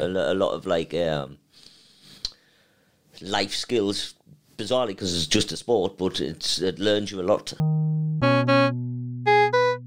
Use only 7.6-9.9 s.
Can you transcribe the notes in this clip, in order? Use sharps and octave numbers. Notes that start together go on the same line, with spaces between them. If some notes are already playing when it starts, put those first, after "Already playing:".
Already playing: D#3
B2 C#4
C#4
G#4
B4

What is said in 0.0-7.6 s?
A, a lot of like um, life skills. Bizarrely, because it's just a sport, but it's it learns you a lot.